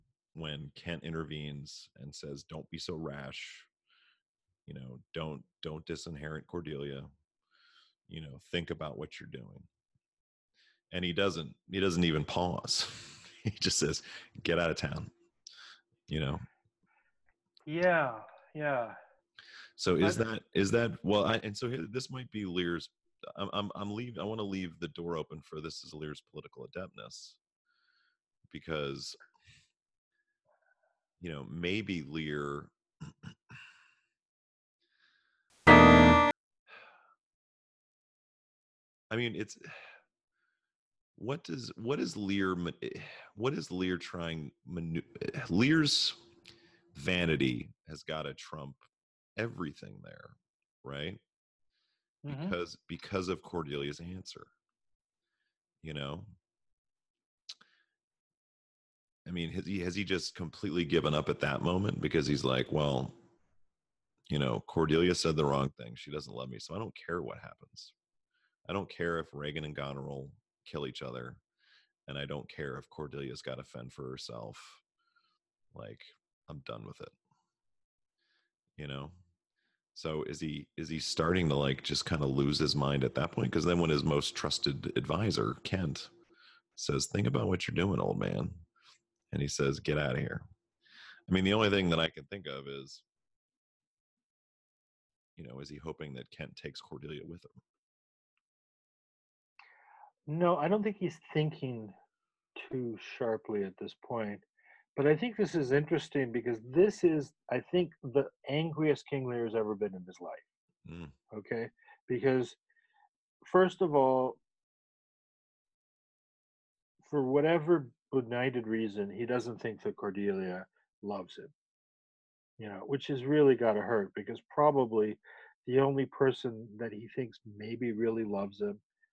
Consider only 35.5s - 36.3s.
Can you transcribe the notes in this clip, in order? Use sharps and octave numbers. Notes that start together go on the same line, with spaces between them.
E2 B2 A3 A#3 D4 D#4 D#5 B6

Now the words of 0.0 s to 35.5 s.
when Kent intervenes and says, "Don't be so rash." You know, don't don't disinherit Cordelia. You know, think about what you're doing. And he doesn't. He doesn't even pause. he just says, "Get out of town." You know. yeah, yeah. So is that is that well? I, and so here, this might be Lear's. I'm I'm I'm leave. I want to leave the door open for this is Lear's political adeptness, because you know maybe Lear.